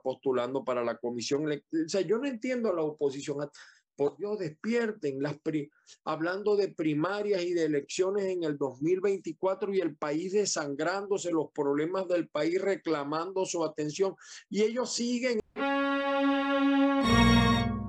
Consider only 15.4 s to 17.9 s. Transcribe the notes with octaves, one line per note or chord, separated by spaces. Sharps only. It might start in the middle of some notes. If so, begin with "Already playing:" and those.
C#4
B1 G#2 A#3 C#6 A#6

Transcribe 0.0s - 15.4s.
postulando para la comisión. O sea, yo no entiendo a la oposición. Por Dios, despierten, las hablando de primarias y de elecciones en el 2024 y el país desangrándose, los problemas del país reclamando su atención y ellos siguen